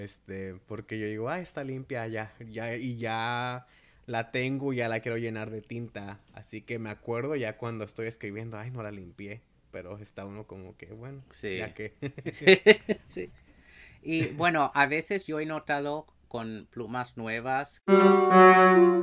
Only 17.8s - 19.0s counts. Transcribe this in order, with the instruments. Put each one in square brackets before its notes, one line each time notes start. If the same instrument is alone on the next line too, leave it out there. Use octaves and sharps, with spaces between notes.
[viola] G3 [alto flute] F#4
[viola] F#3
[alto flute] F4